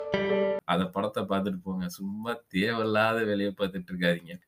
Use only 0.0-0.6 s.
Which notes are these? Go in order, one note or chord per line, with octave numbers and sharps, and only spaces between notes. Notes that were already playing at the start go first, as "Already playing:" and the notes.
Already playing: A4 D5
G3
A4 D5